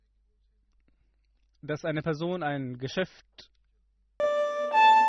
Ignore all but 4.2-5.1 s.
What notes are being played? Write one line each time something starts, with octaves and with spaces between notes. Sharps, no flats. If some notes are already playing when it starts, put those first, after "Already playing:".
Already playing: D5
A5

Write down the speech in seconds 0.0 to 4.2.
dass eine Person ein Geschäft